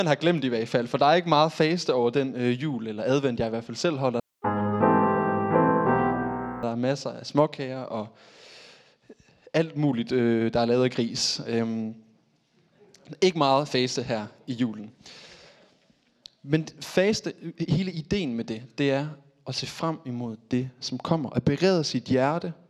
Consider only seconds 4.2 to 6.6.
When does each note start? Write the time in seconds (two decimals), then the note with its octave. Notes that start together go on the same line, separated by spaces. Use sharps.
4.44 G#2 G#4
4.72 G#4
4.80 E3 A3 C4 G4
5.15 G#2
5.50 E3 A3 C4
5.85 B1 G4